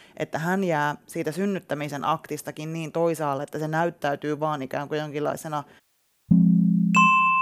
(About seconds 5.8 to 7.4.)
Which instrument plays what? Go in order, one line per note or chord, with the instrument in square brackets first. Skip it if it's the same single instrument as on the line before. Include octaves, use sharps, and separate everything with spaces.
[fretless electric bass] F3 G#3 C4
[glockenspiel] C6 E7